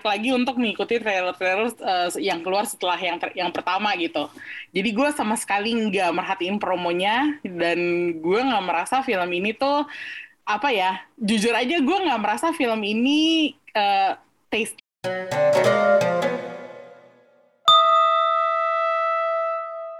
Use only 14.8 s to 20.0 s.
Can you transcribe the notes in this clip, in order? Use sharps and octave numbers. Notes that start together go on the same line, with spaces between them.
F#3
D3 C4
D#3 F#3 A3
G#3 D5 D#5 F5
F3
B3 C#4
E5 D#6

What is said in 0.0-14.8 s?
lagi untuk mengikuti trailer-trailer eh, yang keluar setelah yang ter- yang pertama gitu. Jadi gue sama sekali nggak merhatiin promonya dan gue nggak merasa film ini tuh apa ya? Jujur aja gue nggak merasa film ini eh, taste